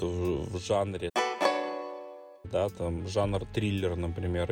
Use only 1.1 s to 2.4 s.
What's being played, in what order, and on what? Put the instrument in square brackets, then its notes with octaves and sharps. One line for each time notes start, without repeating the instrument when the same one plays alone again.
[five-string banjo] F#4 G4 A4 B4
D4 F#4 A4 B4 C#5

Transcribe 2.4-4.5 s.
да, там жанр триллер, например,